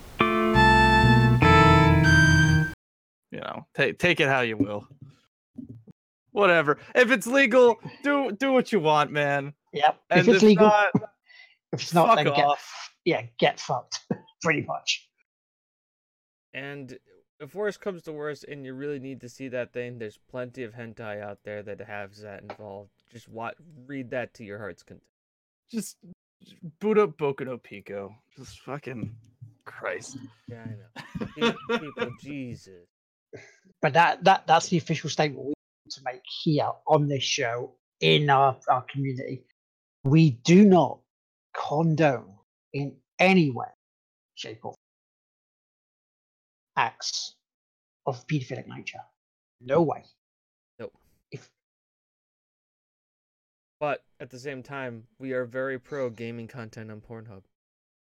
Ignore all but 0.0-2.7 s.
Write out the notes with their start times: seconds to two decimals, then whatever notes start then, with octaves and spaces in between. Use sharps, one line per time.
0.20 A3 F4 D6
0.55 C2 A5
1.02 B1 B2 A#3
1.42 E1 F2 D#3 E4 A4
2.04 G6